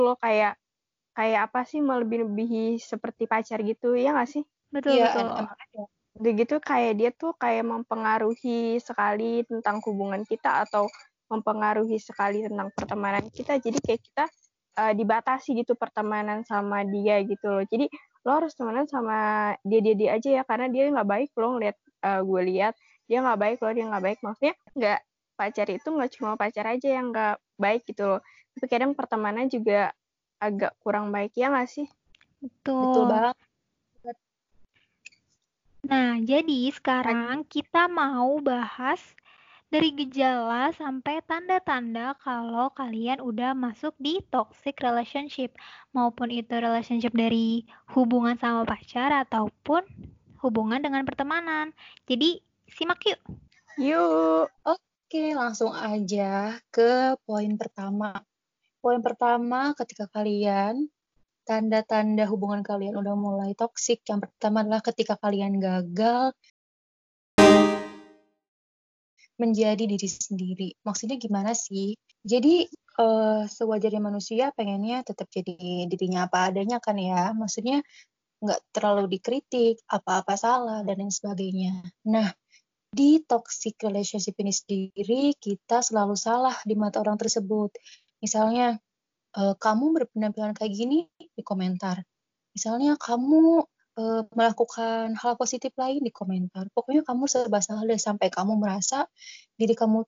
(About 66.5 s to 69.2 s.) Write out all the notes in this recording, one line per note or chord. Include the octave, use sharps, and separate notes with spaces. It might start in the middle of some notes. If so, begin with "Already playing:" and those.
G#3 D#4 G4